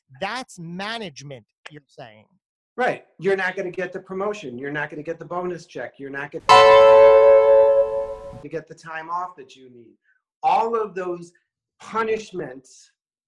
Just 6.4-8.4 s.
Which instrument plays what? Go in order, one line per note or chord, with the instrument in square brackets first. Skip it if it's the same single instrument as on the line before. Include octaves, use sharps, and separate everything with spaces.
[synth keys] A4 [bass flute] C#5 [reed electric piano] F#5 B5 C6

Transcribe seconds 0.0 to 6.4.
that's management, you're saying. Right. You're not going to get the promotion. You're not going to get the bonus check. You're not going